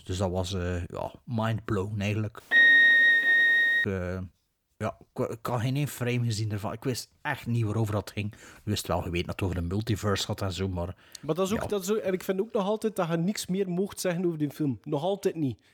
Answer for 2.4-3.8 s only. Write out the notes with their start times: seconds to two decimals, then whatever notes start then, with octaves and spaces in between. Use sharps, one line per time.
2.53 A#6
3.25 A#6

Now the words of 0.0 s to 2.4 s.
Dus dat was eh ja, mind blown eigenlijk.